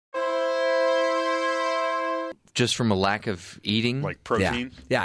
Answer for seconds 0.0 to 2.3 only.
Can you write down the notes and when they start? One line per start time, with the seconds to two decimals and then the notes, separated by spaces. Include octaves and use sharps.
0.15 E4 C5